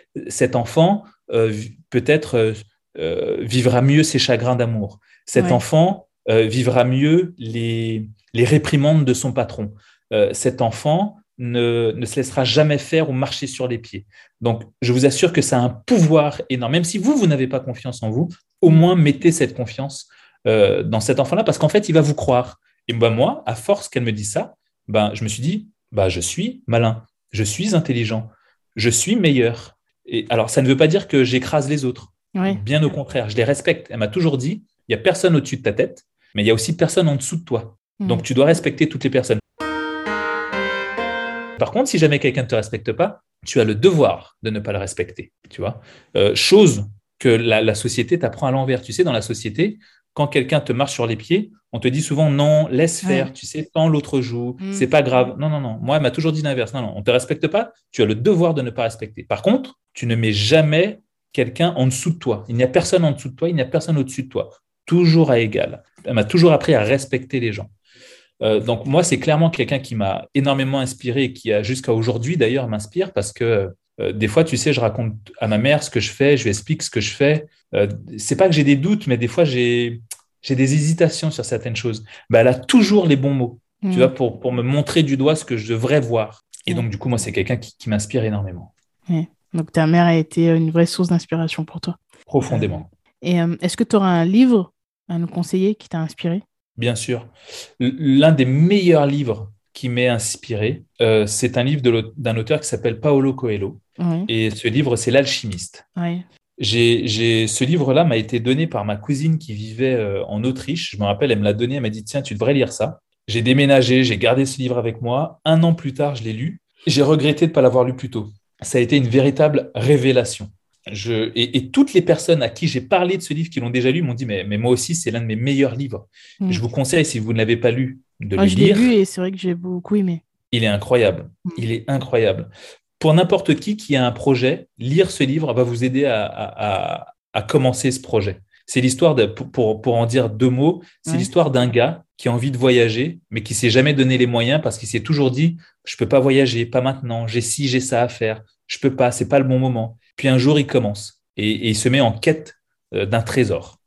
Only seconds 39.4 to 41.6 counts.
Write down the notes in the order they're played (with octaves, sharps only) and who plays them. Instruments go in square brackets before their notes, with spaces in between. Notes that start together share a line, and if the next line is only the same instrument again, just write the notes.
[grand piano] D#4 [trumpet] A#4
[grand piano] G#3 [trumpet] A#4
[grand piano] G3 [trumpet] C5
[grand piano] A#3 [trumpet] C5